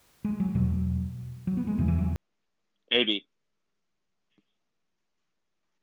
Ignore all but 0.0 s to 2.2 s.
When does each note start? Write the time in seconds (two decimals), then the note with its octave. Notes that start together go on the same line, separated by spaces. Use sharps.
0.25 G#3
0.40 F#3
0.54 E2 B2 F#3
1.47 F#3
1.57 B3
1.67 G#3
1.78 E2 C#3 E3
1.88 E3
1.99 F#3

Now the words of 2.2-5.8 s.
AB.